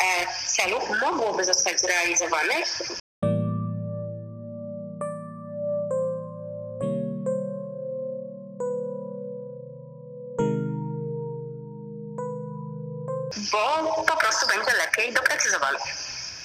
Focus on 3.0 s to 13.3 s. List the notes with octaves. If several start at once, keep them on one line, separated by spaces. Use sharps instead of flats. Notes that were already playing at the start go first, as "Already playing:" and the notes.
A2 E3 G3 A#3 D5
D5
C5
C3 D#3 G3 A#3 C#5
C5
B4
C3 D#3 G#3 A#4
B4
C5